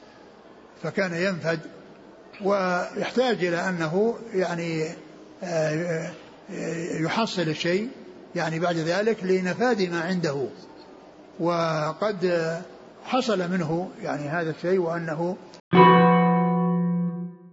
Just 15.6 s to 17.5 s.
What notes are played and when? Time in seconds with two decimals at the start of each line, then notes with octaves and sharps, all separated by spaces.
15.73 F3 F#4 B4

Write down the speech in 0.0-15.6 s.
فكان ينفد ويحتاج إلى أنه يعني آه، يحصل الشيء يعني بعد ذلك لنفاد ما عنده. وقد حصل منه يعني هذا الشيء وأنه